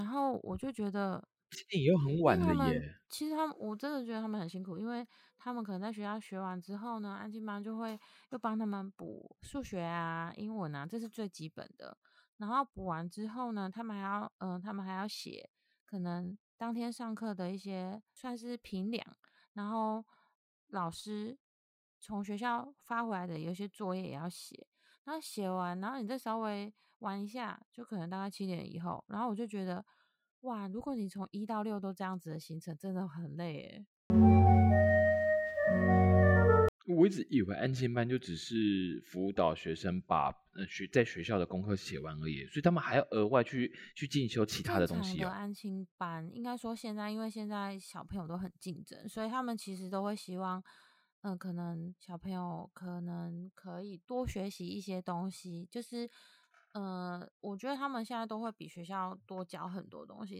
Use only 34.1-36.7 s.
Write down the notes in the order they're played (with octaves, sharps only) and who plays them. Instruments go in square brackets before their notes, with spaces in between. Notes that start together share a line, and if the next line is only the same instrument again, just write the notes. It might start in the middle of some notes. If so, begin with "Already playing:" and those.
Already playing: [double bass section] F#2 F#3 A3
[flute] G5
F#5
D#5
D5
[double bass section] F#2 F#3 A#3 [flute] D#5
[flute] F#5
D#5
D5
A#4
A4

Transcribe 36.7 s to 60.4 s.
我一直以为安亲班就只是辅导学生把呃学在学校的功课写完而已，所以他们还要额外去去进修其他的东西哦。的安亲班，应该说现在因为现在小朋友都很竞争，所以他们其实都会希望，嗯、可能小朋友可能可以多学习一些东西，就是。呃，我觉得他们现在都会比学校多教很多东西。